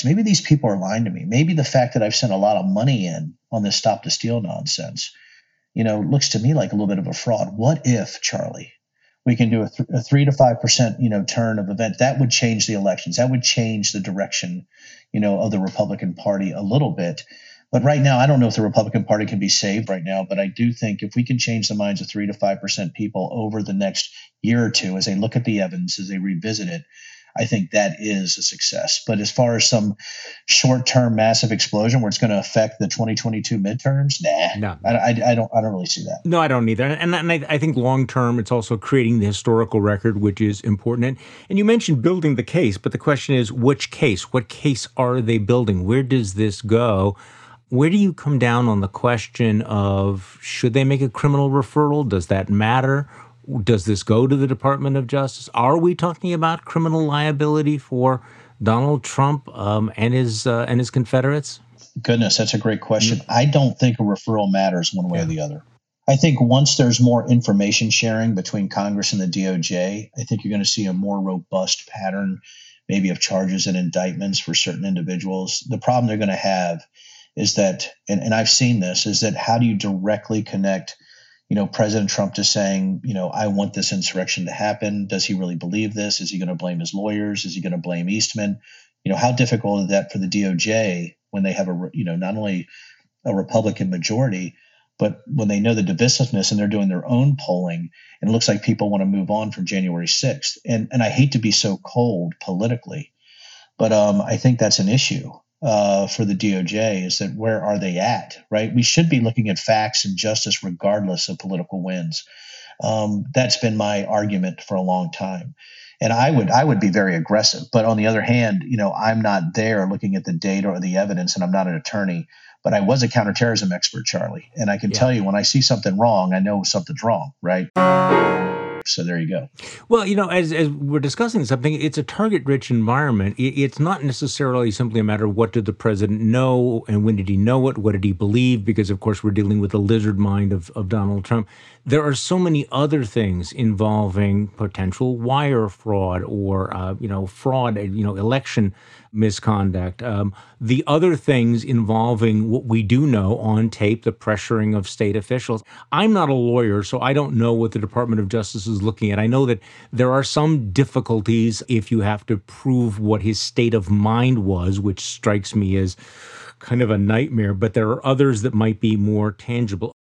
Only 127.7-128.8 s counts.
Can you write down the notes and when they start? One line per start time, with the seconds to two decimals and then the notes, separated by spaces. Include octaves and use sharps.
127.76 C#3 F#3
128.09 F3 A#3 D#4 G#4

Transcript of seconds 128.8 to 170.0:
So there you go. Well, you know, as, as we're discussing something, it's a target rich environment. It's not necessarily simply a matter of what did the president know and when did he know it? What did he believe? Because, of course, we're dealing with the lizard mind of, of Donald Trump. There are so many other things involving potential wire fraud or, uh, you know, fraud, you know, election misconduct. Um, the other things involving what we do know on tape, the pressuring of state officials. I'm not a lawyer, so I don't know what the Department of Justice is looking at. I know that there are some difficulties if you have to prove what his state of mind was, which strikes me as kind of a nightmare, but there are others that might be more tangible.